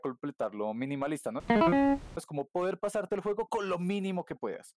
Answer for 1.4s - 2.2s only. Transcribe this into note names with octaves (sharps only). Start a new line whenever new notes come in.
A#3
G#3
E4
F3
C#4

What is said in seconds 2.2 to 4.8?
Es como poder pasarte el juego con lo mínimo que puedas.